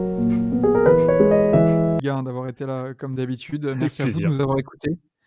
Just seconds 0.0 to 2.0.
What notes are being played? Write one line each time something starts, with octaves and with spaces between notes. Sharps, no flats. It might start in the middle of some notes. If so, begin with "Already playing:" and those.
Already playing: F#3 A#4
A#2
B3
G#4
A#4
E3 B4
C#5
G#3
D#5
E3 E5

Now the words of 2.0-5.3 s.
gars, hein, d'avoir été là comme d'habitude. Merci à vous de nous avoir écoutés.